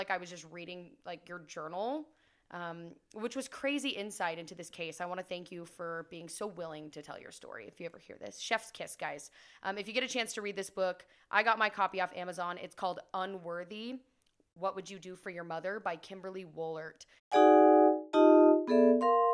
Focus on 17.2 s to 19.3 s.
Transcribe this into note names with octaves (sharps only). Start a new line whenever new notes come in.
D#4 F#4 G#4 D5 F#5 G#5
D#4 F4 G4 D#5 A5
B3 G#4 A4 D5 E5
A#4 F5 C6